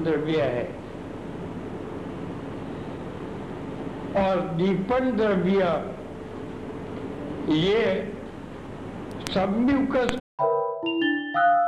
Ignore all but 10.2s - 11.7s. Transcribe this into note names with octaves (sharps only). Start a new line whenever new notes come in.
A#4 B4 C#5 E5 G5 B5
E4 F7
D4 A6 G7
F5 G5 D#6 E6 F#6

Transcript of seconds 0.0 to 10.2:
द्रव्य है। और दीपन द्रव्य, ये सबम्यूकस